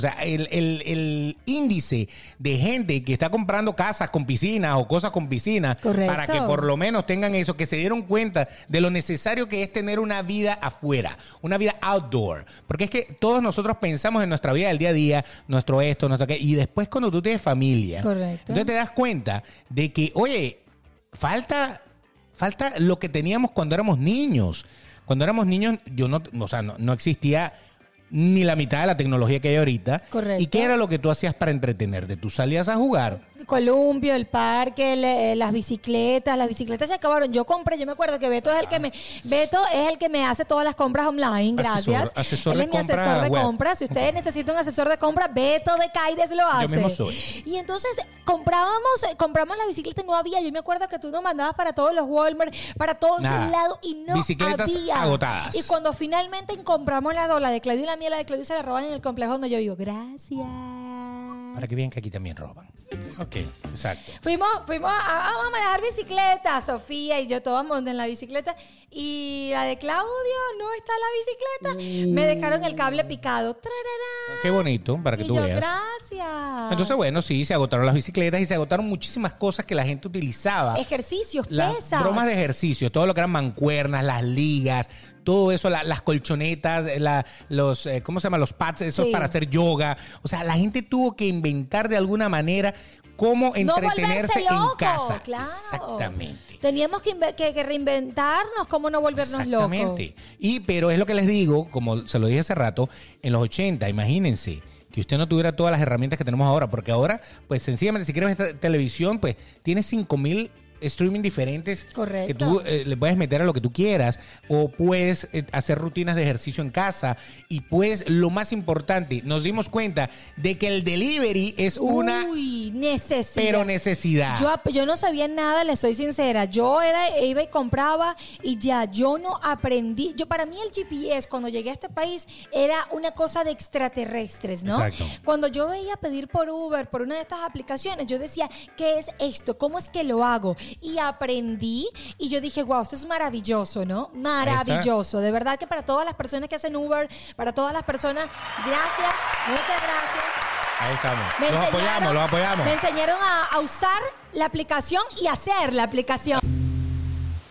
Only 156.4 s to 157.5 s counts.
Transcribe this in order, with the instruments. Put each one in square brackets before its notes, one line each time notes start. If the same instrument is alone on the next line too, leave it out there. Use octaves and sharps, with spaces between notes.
[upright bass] E1 C3 [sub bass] E2